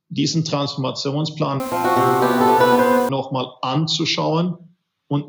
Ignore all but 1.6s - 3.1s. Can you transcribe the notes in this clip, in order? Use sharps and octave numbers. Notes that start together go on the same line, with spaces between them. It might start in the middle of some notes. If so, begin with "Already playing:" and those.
Already playing: C4
F3
F#4
C3
B3 G4
A4
B3
B4
B3
C5